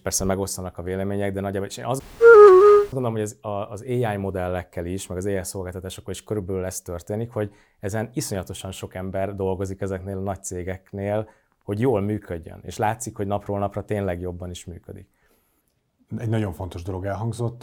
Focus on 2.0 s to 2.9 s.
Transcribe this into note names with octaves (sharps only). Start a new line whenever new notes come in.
A#4
G#4
F#4
G#4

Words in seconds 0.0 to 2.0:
persze megosztanak a vélemények, de nagyjából, és én azt